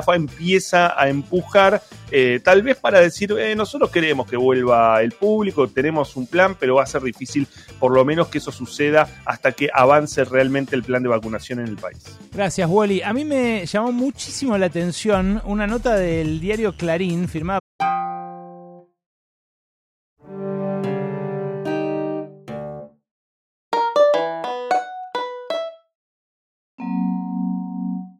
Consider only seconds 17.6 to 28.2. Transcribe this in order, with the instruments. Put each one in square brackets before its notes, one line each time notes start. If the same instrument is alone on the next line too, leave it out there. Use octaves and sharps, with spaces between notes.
[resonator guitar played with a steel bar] F3 G5
[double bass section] D3 G3
[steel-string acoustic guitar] C#3
D#4 G4
D2
[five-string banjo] A#4
D5
E3
B3
F#5
B4
E5
[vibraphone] F#3 A#3 C4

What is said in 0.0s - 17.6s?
AFA empieza a empujar, eh, tal vez para decir, eh, nosotros queremos que vuelva el público, tenemos un plan, pero va a ser difícil por lo menos que eso suceda hasta que avance realmente el plan de vacunación en el país. Gracias, Wally. A mí me llamó muchísimo la atención una nota del diario Clarín firmada